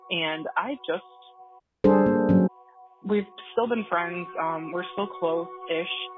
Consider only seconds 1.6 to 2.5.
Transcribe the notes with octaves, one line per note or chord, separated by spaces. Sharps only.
G3 D4 G#4 A4 C5
A#3
F#3 C#4